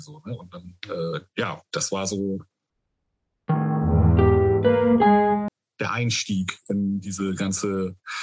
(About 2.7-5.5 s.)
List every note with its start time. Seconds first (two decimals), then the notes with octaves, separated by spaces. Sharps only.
3.49 A2 D#3
3.82 E2 G#2
4.19 G4
4.65 A#3 B4
5.00 G#3 G#4 G#5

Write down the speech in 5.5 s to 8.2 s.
der Einstieg in diese ganze.